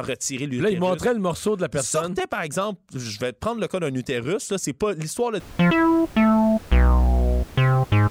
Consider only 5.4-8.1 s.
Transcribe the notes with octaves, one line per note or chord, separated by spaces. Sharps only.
F3
E4
A3
B1
C3
G#2